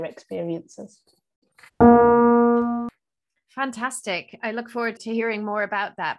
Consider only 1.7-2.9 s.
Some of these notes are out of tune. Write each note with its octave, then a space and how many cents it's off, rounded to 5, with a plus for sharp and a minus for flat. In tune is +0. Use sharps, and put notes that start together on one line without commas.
A#3 +30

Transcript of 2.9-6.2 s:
Fantastic. I look forward to hearing more about that.